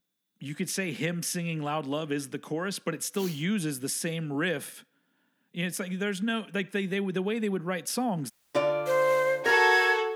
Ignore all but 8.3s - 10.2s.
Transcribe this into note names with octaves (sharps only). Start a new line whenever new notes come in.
D3 F4 D5
C5
F#4 A4 A#4 G#6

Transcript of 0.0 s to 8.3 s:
you could say him singing Loud Love is the chorus, but it still uses the same riff. You know, it's like there's no like they they the way they would write songs